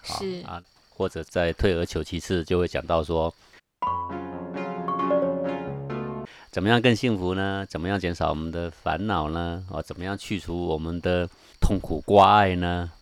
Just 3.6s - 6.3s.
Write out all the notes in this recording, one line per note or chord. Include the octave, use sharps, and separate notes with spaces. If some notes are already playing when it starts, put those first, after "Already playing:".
B5
F2 C#6
C#3 F#3 C#4 F4
F2
C#3 F#3 C#4 F4
F2
C#6
C#3 F#3 C#4 F4 C#6
D5
F2 C#5
C#3 F#3 C#4 F4
C#2
B2 A3 F4